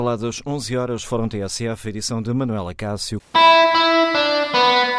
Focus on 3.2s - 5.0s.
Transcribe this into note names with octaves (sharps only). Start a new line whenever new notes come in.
E4
E4
D4
B3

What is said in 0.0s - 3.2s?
lá das 11 horas, Fórum TSF, edição de Manuela Cássio,